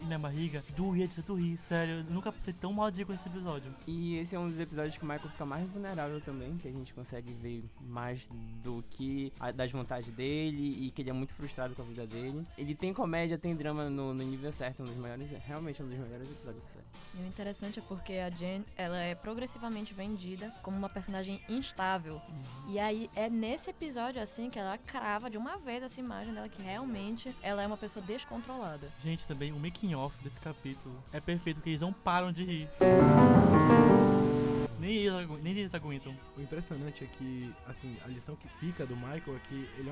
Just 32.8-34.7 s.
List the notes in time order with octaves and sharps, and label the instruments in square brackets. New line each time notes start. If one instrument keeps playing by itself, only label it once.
[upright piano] B2 [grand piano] F#3
[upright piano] C3
[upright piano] A#2 [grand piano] D3
[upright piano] G2
[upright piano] G#2 [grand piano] B3
[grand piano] F2 [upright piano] G#2
[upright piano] A2 [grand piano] D#3
[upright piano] B2
[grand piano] A#3
[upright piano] D3
[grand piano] G3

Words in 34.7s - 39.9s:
Nem eles, nem eles aguentam. O impressionante é que, assim, a lição que fica do Michael é que ele é